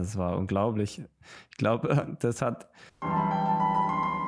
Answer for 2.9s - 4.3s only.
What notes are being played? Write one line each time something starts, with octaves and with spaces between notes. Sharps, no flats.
F#2 E3 G3 C6
A5
B5
G5
A5
B5
B5
C6
C6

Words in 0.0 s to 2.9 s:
es war unglaublich. Ich glaube, das hat